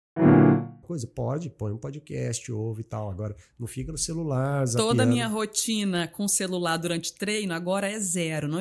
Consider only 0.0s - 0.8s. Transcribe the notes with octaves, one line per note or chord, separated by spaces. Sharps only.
A#2 D3 E3 F#3